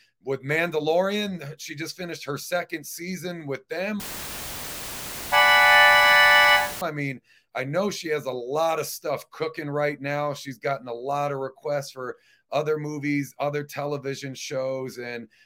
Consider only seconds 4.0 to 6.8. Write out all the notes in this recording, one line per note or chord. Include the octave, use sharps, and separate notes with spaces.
D5 F#5 G#5 A5 B5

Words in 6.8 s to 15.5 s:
I mean, I know she has a lot of stuff cooking right now. She's gotten a lot of requests for other movies, other television shows. And,